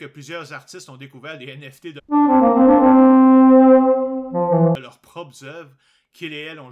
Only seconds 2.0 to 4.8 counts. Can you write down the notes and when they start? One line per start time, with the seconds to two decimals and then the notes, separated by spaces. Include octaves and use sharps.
2.11 D4
2.28 C4
2.41 A#3
2.54 C4
2.67 D4
2.80 C4
4.33 F3
4.50 E3